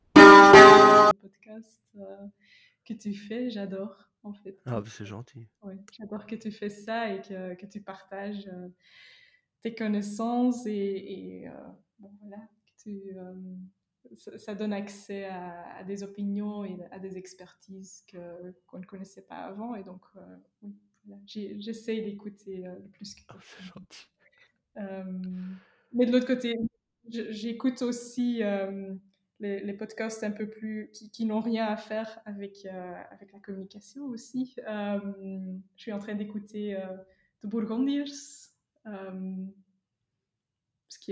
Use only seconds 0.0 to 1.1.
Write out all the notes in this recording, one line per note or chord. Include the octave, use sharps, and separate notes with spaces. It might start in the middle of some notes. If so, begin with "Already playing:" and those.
G3 D#4
G#3 G4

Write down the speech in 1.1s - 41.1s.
podcast que tu fais, j'adore en fait. ah, bah, c'est gentil. J'adore que tu fais ça et que, que tu partages tes connaissances et, et, bon, voilà, que tu, ça, ça donne accès à, à des opinions et à des expertises qu'on ne connaissait pas avant. Et donc, oui, voilà, j'essaye d'écouter euh, le plus que Ah, possible. c'est gentil. Euh, mais de l'autre côté, j'écoute aussi euh, les, les podcasts un peu plus qui, qui n'ont rien à faire avec, avec la communication aussi. Je suis en train d'écouter The Bourgondiers, ce qui